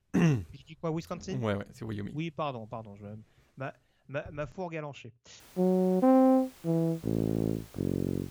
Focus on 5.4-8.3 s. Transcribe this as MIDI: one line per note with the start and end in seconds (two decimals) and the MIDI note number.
5.58 5.98 54
6.03 6.42 60
6.65 6.93 52
7.04 7.59 33
7.76 8.24 30